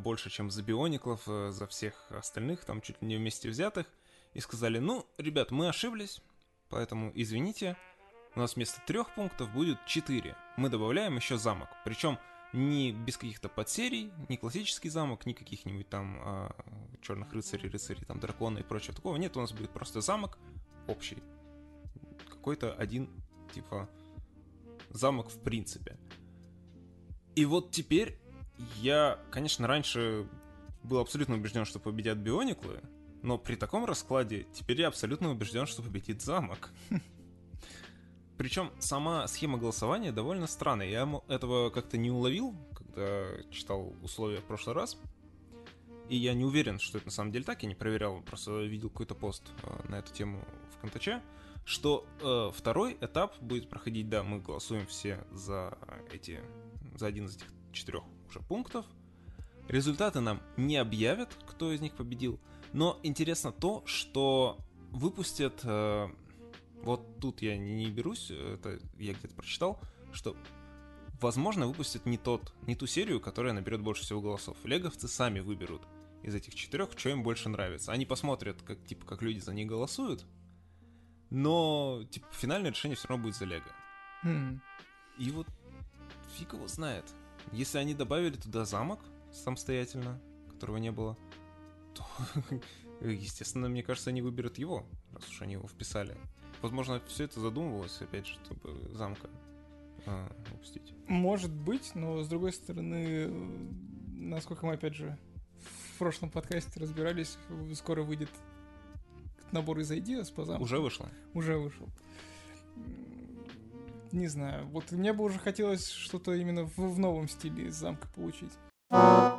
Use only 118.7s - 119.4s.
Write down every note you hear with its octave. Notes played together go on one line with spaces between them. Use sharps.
A#2 F#3 B3